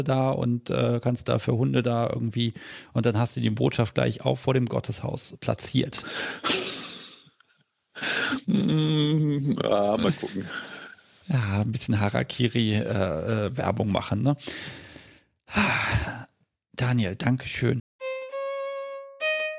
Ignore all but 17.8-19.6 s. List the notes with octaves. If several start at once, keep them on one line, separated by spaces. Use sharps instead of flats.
C5
C#5
D#5